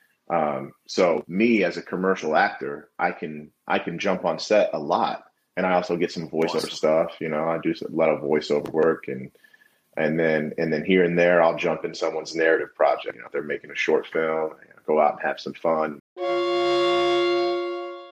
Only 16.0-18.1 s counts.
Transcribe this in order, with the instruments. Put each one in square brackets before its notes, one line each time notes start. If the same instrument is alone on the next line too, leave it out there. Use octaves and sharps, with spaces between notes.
[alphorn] F4 [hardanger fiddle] C#5 F5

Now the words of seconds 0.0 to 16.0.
Um, so me as a commercial actor, I can I can jump on set a lot, and I also get some voiceover awesome. stuff. You know, I do a lot of voiceover work, and and then and then here and there, I'll jump in someone's narrative project. You know, they're making a short film, you know, go out and have some fun,